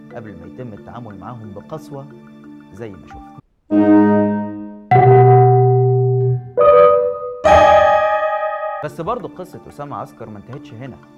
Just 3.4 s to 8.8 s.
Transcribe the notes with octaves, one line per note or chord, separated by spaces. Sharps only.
G#2 D#4
B2 G4 F#5
B4 D5 D#6
D5 D#5 G5 G#5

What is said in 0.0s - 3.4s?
قبل ما يتم التعامل معاهم بقسوة زي ما شفت.